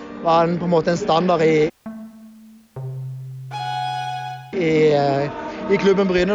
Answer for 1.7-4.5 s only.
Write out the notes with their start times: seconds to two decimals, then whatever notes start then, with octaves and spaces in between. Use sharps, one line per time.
1.86 A3
2.76 C3
3.52 F#5 G#5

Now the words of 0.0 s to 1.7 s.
var en, på en måte en standard i,